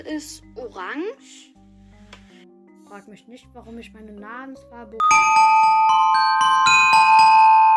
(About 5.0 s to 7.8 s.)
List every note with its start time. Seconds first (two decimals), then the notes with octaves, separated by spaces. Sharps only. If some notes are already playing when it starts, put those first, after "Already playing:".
Already playing: D#6
5.11 A5 D7
5.36 A5
5.63 A5
5.89 C6
6.14 G6
6.41 C6
6.66 F6 D#7
6.93 A5
7.19 A5